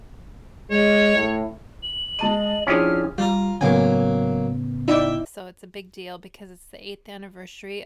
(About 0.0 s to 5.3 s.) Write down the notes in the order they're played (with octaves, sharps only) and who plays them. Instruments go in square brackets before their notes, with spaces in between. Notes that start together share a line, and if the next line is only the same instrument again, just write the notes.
[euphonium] G#3 [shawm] C#5
[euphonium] A2
[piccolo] F#7
[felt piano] G#3 A5 D#7 [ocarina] D#5
[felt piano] F3 D4 [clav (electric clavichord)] C#4 G4 G#4 [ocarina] E4 [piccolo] F6
[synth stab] G3 [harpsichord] F4 A#5
[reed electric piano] A2 C#3 B3 [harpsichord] F#3 A#3 [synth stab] G#5
[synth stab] D#4 E4 D5 [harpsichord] E5 G5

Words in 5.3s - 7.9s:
so it's a big deal because it's the eighth anniversary